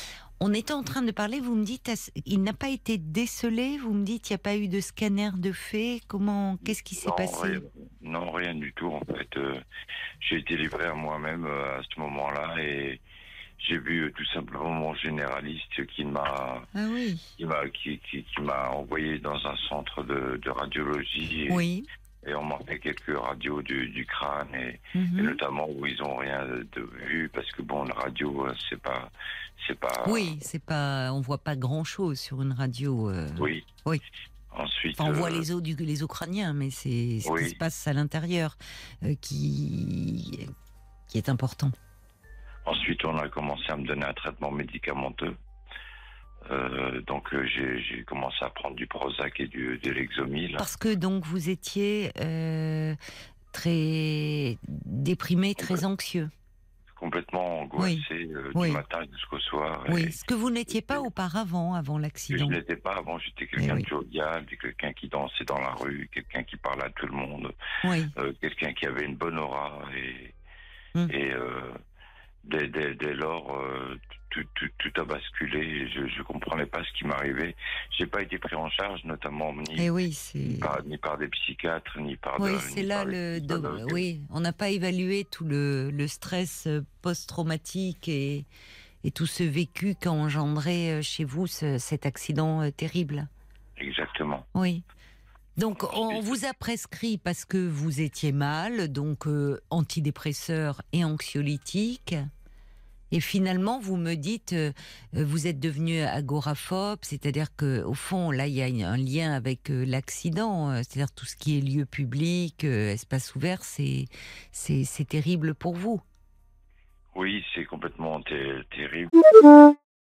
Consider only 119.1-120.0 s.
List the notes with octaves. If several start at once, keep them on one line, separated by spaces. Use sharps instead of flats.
E4
D#5
A4
D4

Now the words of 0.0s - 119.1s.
On était en train de parler, vous me dites, il n'a pas été décelé, vous me dites, il n'y a pas eu de scanner de fait, comment, qu'est-ce qui s'est passé? rien, non, rien du tout. En fait, Euh, j'ai été livré à moi-même euh, à ce moment-là et j'ai vu euh, tout simplement mon généraliste qui m'a Ah oui, qui m'a qui, qui, envoyé dans un centre de, de radiologie et, oui. Et on m'a fait quelques radios du, du crâne et, et mhm. notamment où ils ont rien de, vu parce que bon la radio euh, c'est pas c'est pas Oui, c'est pas, on voit pas grand chose sur une radio. euh. oui Oui. ensuite Enfin, on voit euh, les os du, les os crâniens, mais c'est ce Oui. qui se passe à l'intérieur euh, qui qui est important. Ensuite, on a commencé à me donner un traitement médicamenteux. Euh, donc, euh, j'ai commencé à prendre du Prozac et du, de l'Exomil. Parce que donc vous étiez euh, très déprimé, très anxieux. Complètement angoissé euh, Oui. du matin jusqu'au soir. Oui, Et ce que vous n'étiez pas auparavant, avant Je l'accident. n'étais pas avant, j'étais quelqu'un Eh oui. de jovial, quelqu'un qui dansait dans la rue, quelqu'un qui parlait à tout le monde, quelqu'un qui avait une bonne aura. Et, Hmm. et dès, dès, dès lors, tout, tout, tout a basculé. Je ne comprenais pas ce qui m'arrivait. J'ai pas été pris en charge, notamment ni, Eh oui, par, ni par des psychiatres, ni par Oui, c'est là le. de- oui, on n'a pas évalué tout le, le stress euh, post-traumatique et, et tout ce vécu qu'a engendré euh, chez vous ce- cet accident euh, terrible. exactement. Oui. Donc, on vous a prescrit parce que vous étiez mal, donc euh, antidépresseur et anxiolytique. Et finalement, vous me dites, euh, euh, vous êtes devenu agoraphobe, c'est-à-dire que au fond, là, il y a un lien avec euh, l'accident, euh, c'est-à-dire tout ce qui est lieu public, euh, espace ouvert, c'est c'est c'est terrible pour vous. Oui, c'est complètement ter- terrible.